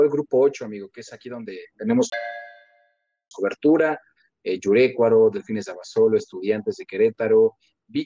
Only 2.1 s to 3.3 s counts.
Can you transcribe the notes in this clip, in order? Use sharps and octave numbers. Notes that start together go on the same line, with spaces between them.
D5 F5 G6 G#6 B6 C7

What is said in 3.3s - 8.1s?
cobertura, eh, Yurécuaro, Delfines de Abasolo, Estudiantes de Querétaro. Vi